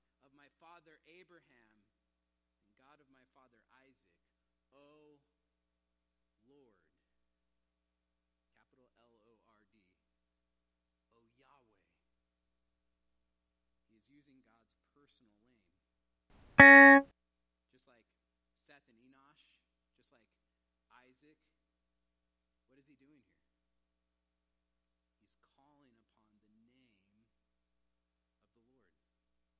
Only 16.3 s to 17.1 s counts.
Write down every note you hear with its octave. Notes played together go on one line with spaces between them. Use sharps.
C#4 A#6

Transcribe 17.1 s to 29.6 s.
just like Seth and Enosh, just like Isaac. What is he doing here? He's calling upon the name of the Lord.